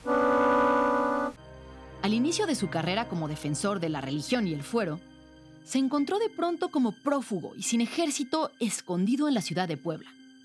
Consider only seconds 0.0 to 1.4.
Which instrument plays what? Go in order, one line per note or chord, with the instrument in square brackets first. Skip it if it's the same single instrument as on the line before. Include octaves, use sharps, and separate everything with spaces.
[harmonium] B3 C#4 D4 B4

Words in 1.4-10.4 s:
Al inicio de su carrera como defensor de la religión y el fuero, se encontró de pronto como prófugo y sin ejército escondido en la ciudad de Puebla,